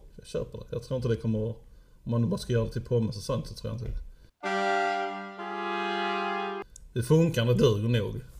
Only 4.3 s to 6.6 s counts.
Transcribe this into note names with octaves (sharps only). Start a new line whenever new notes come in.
G3 D4 F5
G3 F4 G4 G#4